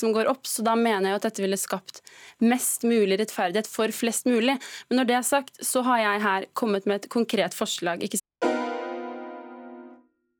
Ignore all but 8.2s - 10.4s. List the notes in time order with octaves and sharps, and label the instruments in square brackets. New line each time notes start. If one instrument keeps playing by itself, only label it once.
[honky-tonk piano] B3 C4 D#4 F4 A#4 B4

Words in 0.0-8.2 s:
som går opp, så da mener jeg at dette ville skapt mest mulig rettferdighet for flest mulig. Men når det er sagt, så har jeg her kommet med et konkret forslag, ikke